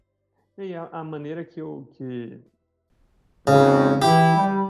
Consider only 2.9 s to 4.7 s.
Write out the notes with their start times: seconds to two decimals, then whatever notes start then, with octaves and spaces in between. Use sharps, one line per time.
3.47 G#1 F2 C#3
4.02 E3 E4 G4
4.36 G3